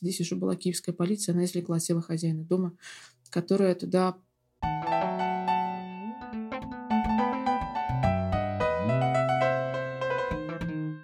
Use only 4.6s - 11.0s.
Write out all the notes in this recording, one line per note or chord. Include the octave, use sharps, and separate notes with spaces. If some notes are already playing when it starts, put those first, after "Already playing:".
D#3 F#5 A5
E3 A5
E5 G5
F#3
F#5 A5
F#5 A5
C4
B3
A3
C4
C4
B3
A3 F#5 A5
A3
A5
B3 G5 B5
C4
B3 G5 B5
B3
F#5 A5
C3
F#2 E5 G5
G2 D#5 F#5
E2 B4 D#5
C3 E5
F#5
E5
F#5
C5 E5
C5
C5
B4
C5
D#3
E3
E3
D#3